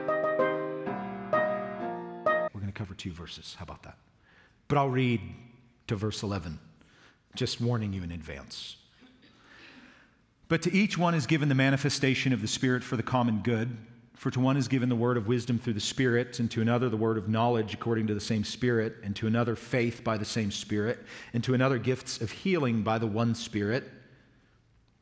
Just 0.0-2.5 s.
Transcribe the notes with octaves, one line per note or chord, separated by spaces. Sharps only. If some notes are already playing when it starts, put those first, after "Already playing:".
Already playing: C3 D#3 C4 G4
D#5
D#5
C3 D#3 C4 G4 C5
C2 A#2 G3
C2 A#2 G3 D#5
F3 A#3 F4
F3 A#3 F4 D#5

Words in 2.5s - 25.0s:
We're going to cover two verses. How about that? But I'll read to verse 11, just warning you in advance. But to each one is given the manifestation of the Spirit for the common good. For to one is given the word of wisdom through the Spirit, and to another the word of knowledge according to the same Spirit, and to another faith by the same Spirit, and to another gifts of healing by the one Spirit,